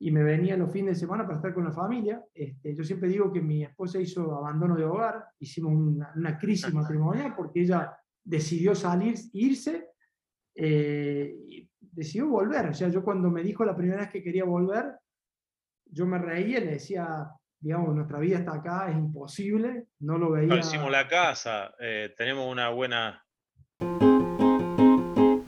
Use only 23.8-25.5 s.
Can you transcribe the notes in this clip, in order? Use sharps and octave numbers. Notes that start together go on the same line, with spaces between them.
F3
C4 D#4 G#4 C5
F3
C4 D#4 G#4 C5
F3
C4 D#4 G#4 C5
F3
C4 D#4 G#4 C5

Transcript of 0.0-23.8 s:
y me venía los fines de semana para estar con la familia. Este, yo siempre digo que mi esposa hizo abandono de hogar, hicimos una, crisis matrimonial porque ella decidió salir, irse, eh, y decidió volver. O sea, yo cuando me dijo la primera vez que quería volver, yo me reía y le decía, digamos, nuestra vida está acá, es imposible, no lo veía. hicimos la casa, eh, tenemos una buena...